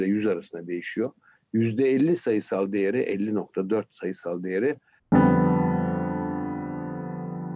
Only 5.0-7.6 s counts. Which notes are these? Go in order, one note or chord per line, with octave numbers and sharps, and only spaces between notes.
F2 D3 G3 B3